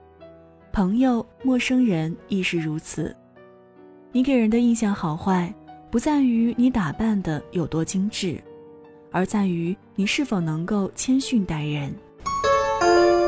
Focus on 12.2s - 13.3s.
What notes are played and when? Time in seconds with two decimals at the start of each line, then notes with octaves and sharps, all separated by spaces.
12.26 C#6
12.44 A4 C#5
12.81 F4
12.97 D5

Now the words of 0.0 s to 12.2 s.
朋友、陌生人亦是如此，你给人的印象好坏。不在于你打扮的有多精致，而在于你是否能够谦逊待人，